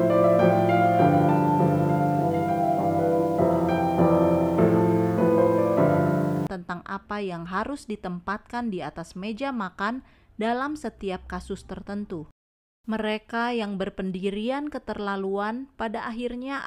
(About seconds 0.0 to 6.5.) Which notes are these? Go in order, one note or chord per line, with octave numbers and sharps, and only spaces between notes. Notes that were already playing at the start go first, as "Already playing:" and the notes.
Already playing: A2 F3 E4 C5
D5
E5
A2 F3 G5
F5
G2 D3 F3 G5
A5
G2 D3 F3
F5
G2 E3 E5
F5
G5
E5
G2 E3 D5
B4
F4
F2 C3 E3 E5
G5
F2 C3 E3 D5
A2 F3 A4
A2 F3 B4
C5
D5
G2 D3 F3 E5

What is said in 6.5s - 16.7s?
tentang apa yang harus ditempatkan di atas meja makan dalam setiap kasus tertentu. Mereka yang berpendirian keterlaluan pada akhirnya